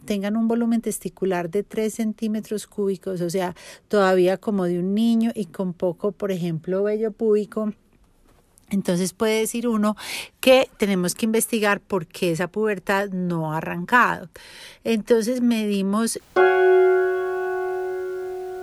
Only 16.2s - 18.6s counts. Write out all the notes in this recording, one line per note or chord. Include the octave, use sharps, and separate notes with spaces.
F#4 C#5 F5 G#5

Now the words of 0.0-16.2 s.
tengan un volumen testicular de 3 centímetros cúbicos, o sea, todavía como de un niño y con poco, por ejemplo, vello púbico entonces puede decir uno que tenemos que investigar por qué esa pubertad no ha arrancado. Entonces medimos